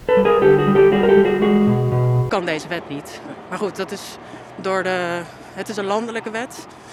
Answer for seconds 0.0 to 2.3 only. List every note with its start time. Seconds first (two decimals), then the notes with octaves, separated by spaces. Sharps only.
0.09 A4 B4
0.17 G3
0.25 G#4 A#4
0.42 D3 G4 A4
0.59 F#4 G#4
0.67 G3
0.75 G4 A4
0.92 G3 F#4 G#4
1.03 A#4
1.09 G4 A4
1.17 G3
1.25 F#4 G#4
1.42 G#3 F#4 G#4
1.67 B2
1.92 B2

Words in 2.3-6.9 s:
kan deze wet niet. Maar goed, dat is door de, het is een landelijke wet.